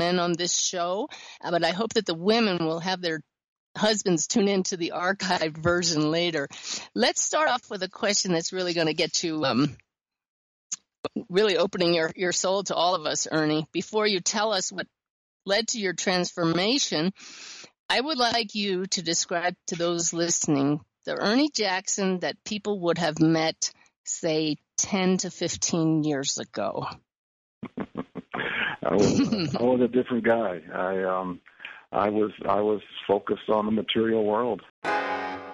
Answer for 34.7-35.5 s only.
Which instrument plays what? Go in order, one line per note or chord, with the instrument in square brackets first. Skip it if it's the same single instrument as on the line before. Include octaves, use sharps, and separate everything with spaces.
[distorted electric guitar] F#2 [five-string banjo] E3 G3 G#4 [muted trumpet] G#3 [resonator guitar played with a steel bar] B4 C5